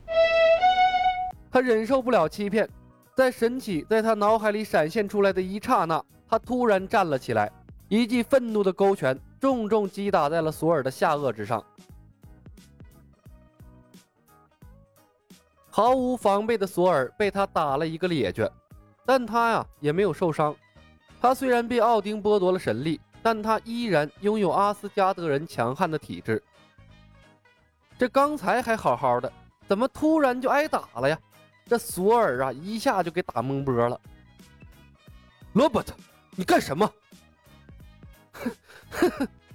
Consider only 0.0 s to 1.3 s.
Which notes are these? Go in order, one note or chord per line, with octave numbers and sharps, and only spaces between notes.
E5
F#5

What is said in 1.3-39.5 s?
他忍受不了欺骗，在神起在他脑海里闪现出来的一刹那，他突然站了起来，一记愤怒的勾拳重重击打在了索尔的下颚之上。毫无防备的索尔被他打了一个趔趄，但他呀也没有受伤。他虽然被奥丁剥夺了神力，但他依然拥有阿斯加德人强悍的体质。这刚才还好好的，怎么突然就挨打了呀？这索尔啊，一下就给打懵波了。罗伯特，你干什么？哼哼，